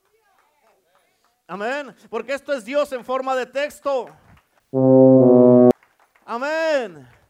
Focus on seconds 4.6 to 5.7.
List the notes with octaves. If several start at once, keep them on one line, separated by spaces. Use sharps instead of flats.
C3
B2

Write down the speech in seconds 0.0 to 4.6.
Amén. Porque esto es Dios en forma de texto.